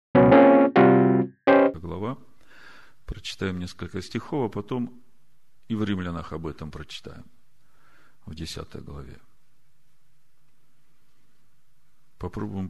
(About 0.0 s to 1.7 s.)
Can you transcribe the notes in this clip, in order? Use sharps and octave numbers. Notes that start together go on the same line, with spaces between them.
C#2 B2 F#3 B3 C#4
A#3 C4 C#4 F4 G#4
C3 G3 C4 F4 F#4
C#4 G4 B4 C5 D#5